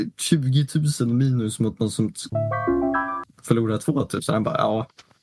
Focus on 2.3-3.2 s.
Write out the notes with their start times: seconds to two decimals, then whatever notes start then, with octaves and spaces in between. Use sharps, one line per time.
2.32 A2 D3 E5
2.51 C5 F5 C#6 D6 G6 B6
2.67 B1 C#4 F4
2.81 C#4 E5 G5
2.94 G5 B5 D6 E6 G6 G#6
3.08 D6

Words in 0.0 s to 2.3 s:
20 000 minus mot någon som